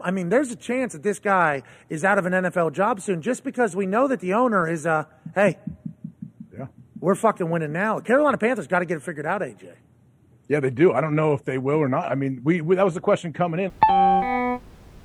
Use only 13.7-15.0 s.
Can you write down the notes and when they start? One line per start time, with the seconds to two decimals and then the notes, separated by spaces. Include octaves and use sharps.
13.83 A5
13.89 F#3 G5
14.22 B3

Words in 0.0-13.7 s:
I mean, there's a chance that this guy is out of an NFL job soon just because we know that the owner is, uh, hey, Yeah. we're fucking winning now. Carolina Panthers got to get it figured out, AJ. Yeah, they do. I don't know if they will or not. I mean, we, we that was the question coming in.